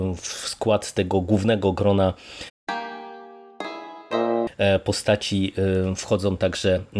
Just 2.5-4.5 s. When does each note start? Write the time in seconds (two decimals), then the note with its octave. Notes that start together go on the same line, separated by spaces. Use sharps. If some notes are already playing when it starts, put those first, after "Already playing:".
2.68 A#3 G4 G#5
3.60 E4 G#4
4.11 A#2 C5 D#5 E5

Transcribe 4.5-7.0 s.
postaci wchodzą także